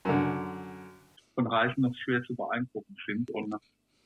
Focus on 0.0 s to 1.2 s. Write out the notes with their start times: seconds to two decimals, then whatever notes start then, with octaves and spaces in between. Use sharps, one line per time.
0.05 F#2 D3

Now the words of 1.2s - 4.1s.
von Reisen noch schwer zu beeindrucken sind und